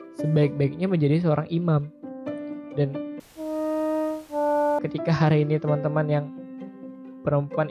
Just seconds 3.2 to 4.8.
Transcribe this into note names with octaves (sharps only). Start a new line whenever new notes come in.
D#4
D4